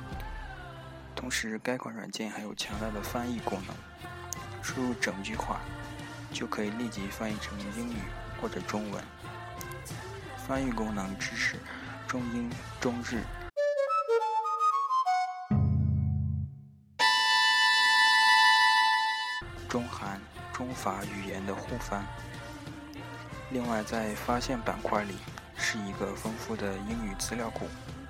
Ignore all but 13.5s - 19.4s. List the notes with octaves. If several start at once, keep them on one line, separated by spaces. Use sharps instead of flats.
D5
C#5
E6
A#4
A5
D#6
D#6
C#6
C6
F#5
F2 A2 C#3 G#3
A5 B5